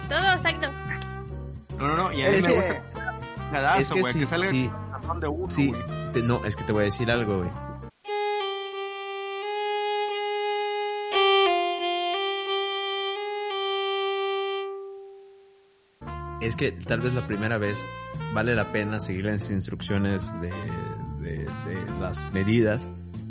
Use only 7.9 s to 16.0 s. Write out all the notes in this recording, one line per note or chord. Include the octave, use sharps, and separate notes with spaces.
G#4
G4
G4
G#4
G#4
G4
F4
F4
G4
G4
G#4
G4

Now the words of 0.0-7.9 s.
Todo exacto. No, no, no, y a mí Es me que, gusta Es que que, salga de uno, sí. no, es que te voy a decir algo, güey.